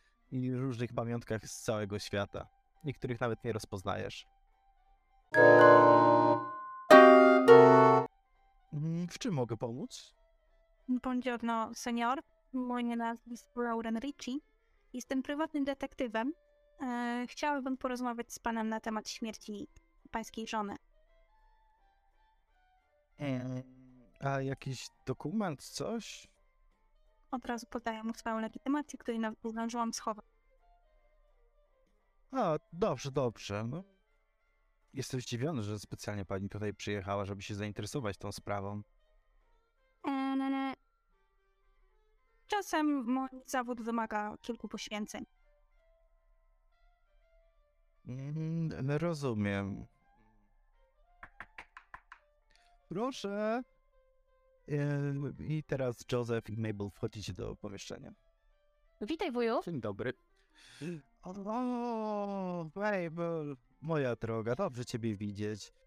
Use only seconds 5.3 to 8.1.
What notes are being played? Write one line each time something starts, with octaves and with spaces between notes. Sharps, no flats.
A#2 D3 D#4 B4 G#6
C6 F#6
C4 F#4 G4 D#5 F5 D#6
C3 F#4 A4 A#4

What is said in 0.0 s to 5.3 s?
i różnych pamiątkach z całego świata. Niektórych nawet nie rozpoznajesz.